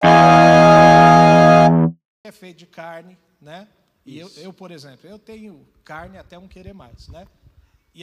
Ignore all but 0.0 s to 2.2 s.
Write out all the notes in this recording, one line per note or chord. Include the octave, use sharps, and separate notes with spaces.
E2 D#5 F5 G#5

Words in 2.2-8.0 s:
é feito de carne, né? E eu, eu, por exemplo, eu tenho carne até um querer mais, né? E